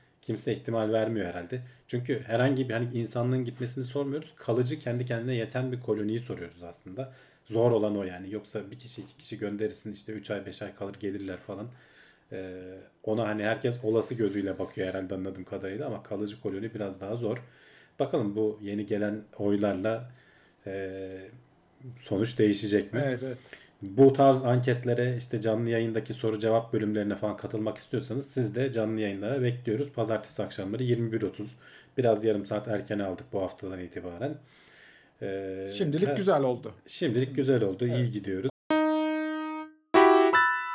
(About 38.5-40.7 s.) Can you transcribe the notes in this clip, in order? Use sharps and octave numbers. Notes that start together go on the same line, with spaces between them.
D#4
E4 F#4 G4 B5
B5 E6 F#6 A6